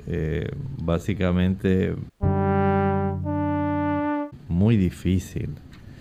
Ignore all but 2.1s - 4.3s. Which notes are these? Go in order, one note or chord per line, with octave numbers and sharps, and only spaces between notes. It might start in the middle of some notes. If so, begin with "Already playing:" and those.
F#2 D3 G3
D4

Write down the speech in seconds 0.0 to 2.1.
Eh, básicamente